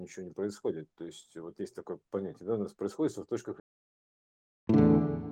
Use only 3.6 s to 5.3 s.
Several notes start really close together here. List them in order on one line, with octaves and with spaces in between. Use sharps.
A2 D3 E2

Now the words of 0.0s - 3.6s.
ничего не происходит, то есть вот есть такое понятие, да, у нас происходит в точках